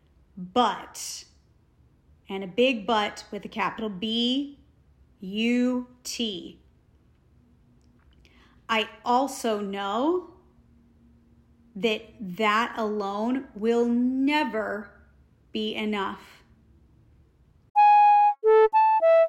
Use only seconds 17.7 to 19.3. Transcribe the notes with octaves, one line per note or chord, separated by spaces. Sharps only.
G#5
A4
A5
E5